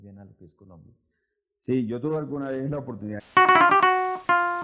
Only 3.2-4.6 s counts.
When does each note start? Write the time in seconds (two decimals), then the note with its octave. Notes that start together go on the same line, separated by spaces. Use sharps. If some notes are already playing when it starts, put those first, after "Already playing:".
3.37 F#4
3.49 F#4
3.55 E4
3.61 F4
3.71 G4
3.83 F#4
4.29 F4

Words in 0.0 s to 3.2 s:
bien a lo que es Colombia. Sí, yo tuve alguna vez la oportunidad